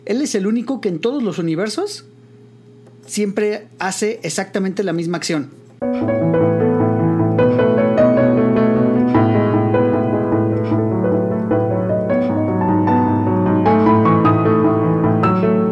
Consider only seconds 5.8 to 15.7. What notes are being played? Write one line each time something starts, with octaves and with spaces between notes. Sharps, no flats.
B3 C#5
A2
C#5
E3
B4
A2
B3 A4
A2
E3
A2
B2 B4
A3 B4
A3 C#5
B2 D#5
B2 C#5
A3
A3
B2
B3
A2
G#3
A2
B3 B4
A2
G#3
A2
A3 B4
A2
A4
F#3
B4
A2
A3 A4
A2 B4
F#3 C#5
A2 D#5
B3 C#5
G#2
D#5
F#3
A5
G#2
B3 A5
G#2
F#3
G#2
A3 G#5
A2 B5
E3 C#6
A2 D#6
A3
A2
E3
A2
F#3 E6
A3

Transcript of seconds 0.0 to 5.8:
Él es el único que en todos los universos siempre hace exactamente la misma acción.